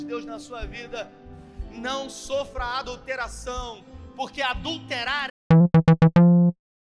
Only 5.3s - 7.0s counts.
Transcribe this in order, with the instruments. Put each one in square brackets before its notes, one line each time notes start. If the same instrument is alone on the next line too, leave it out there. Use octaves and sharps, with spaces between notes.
[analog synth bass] E3
F3
E3
E3
E3
F3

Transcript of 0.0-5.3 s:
de Deus na sua vida. Não sofra adulteração, porque adulterar